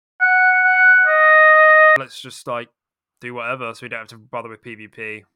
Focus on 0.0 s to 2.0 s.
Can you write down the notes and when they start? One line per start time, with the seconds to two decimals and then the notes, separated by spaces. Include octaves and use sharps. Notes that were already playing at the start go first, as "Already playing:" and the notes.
0.21 F#5
0.64 F#5
1.07 D#5